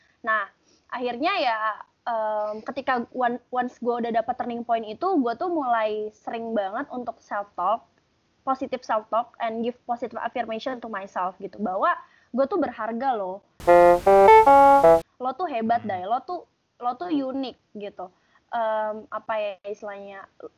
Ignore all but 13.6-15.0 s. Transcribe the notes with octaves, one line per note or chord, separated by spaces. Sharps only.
F3
G3
A4
C#4
E3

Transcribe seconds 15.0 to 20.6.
lo tuh hebat hmm. deh, lo tuh lo tuh unik gitu. Um, apa ya istilahnya?